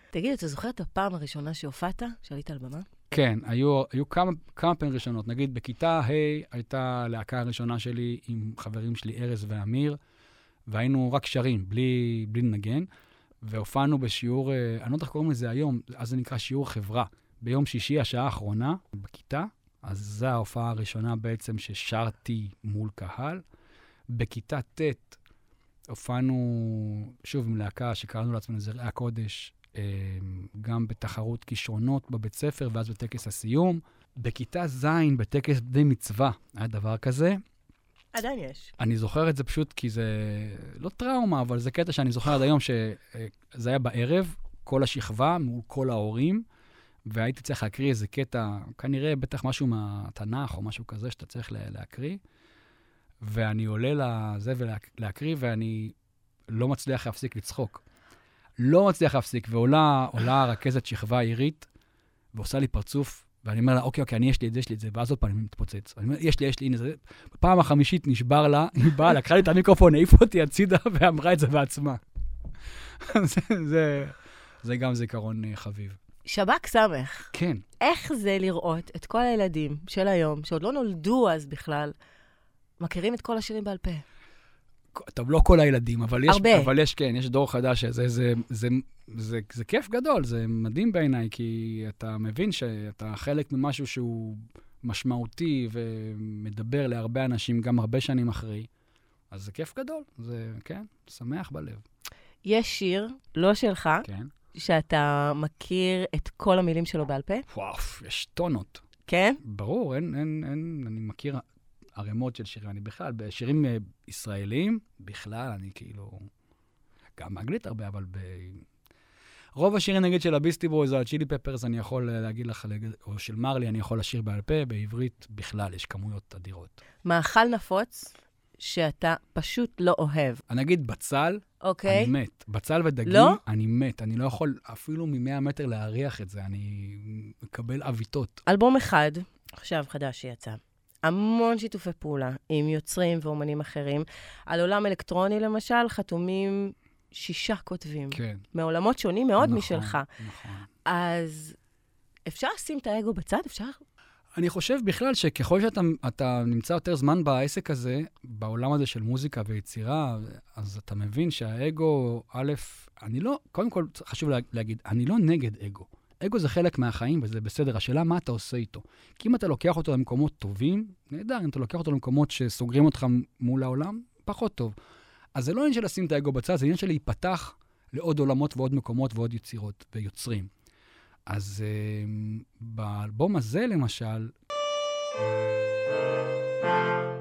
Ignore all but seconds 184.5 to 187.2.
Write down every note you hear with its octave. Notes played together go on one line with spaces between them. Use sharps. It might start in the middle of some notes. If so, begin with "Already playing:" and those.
Already playing: D5
A2 A3 C5
C3 D#3 A3
C5
C3 F3 A3